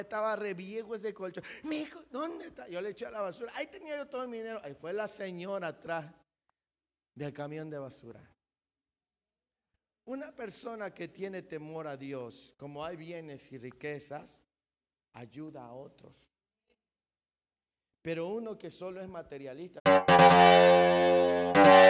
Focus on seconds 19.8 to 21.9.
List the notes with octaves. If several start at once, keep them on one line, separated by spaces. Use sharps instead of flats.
F#2
F2
F2
F2
G2
F#2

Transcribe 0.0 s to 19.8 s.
estaba re ese colchón. Mi hijo, ¿dónde está? Yo le eché a la basura. Ahí tenía yo todo mi dinero. Ahí fue la señora atrás del camión de basura. Una persona que tiene temor a Dios, como hay bienes y riquezas, ayuda a otros. Pero uno que solo es materialista